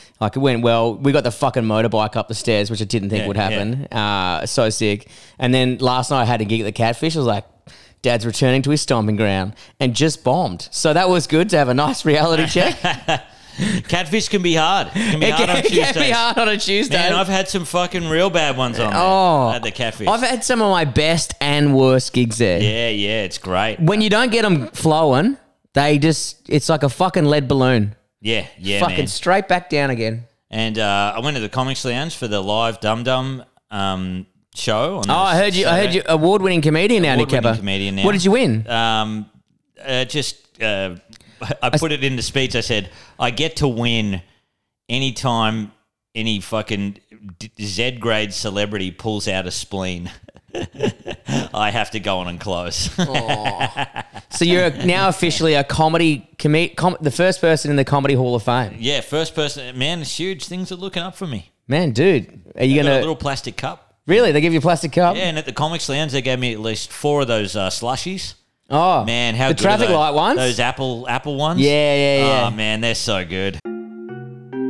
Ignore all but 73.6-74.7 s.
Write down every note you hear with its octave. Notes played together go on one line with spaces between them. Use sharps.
A3 F4
C3 F#4
C4 G4